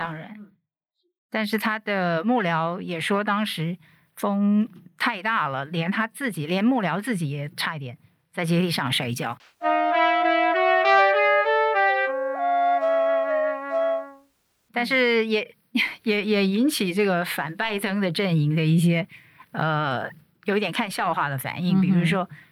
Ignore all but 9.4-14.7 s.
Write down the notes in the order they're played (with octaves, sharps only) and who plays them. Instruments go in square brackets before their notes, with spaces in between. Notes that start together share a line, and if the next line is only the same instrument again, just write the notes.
[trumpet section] D#4 [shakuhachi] F5
[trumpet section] E4
E4
[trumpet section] F#4 [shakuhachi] E5
[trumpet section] G4
[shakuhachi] D5
[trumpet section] G#4
[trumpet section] A4 [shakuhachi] D5
[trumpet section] G4
[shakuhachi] C5
[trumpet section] C#4
[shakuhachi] G5
F5
E5
E5
D#5
E5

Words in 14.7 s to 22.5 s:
但是也也也引起这个反拜登的阵营的一些呃，有一点看笑话的反应，比如说